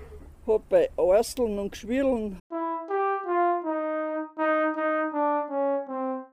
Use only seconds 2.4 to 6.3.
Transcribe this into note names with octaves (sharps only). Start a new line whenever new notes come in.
E4
G4
F4
D#4
D#4
D#4
D4
C#4
C4